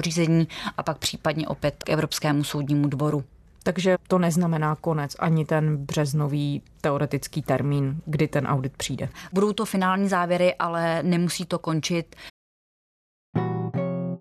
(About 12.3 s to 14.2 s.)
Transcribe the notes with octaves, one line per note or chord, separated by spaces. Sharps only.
A#2 E3 G3 F#4
C3 F3 C#5